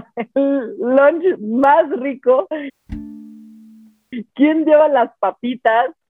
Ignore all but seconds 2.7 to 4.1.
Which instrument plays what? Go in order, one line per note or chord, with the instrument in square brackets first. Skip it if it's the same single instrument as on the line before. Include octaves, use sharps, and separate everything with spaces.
[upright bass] A3 D4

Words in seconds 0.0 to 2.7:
el lunch más rico,